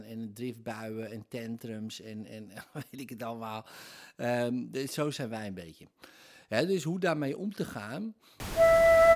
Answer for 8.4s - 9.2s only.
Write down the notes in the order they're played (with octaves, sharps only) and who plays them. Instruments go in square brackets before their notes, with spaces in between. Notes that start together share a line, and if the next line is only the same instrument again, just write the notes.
[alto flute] E5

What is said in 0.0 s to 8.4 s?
En driftbuien en tantrums. En, en weet ik het allemaal. Um, dus zo zijn wij een beetje. Dus hoe daarmee om te gaan.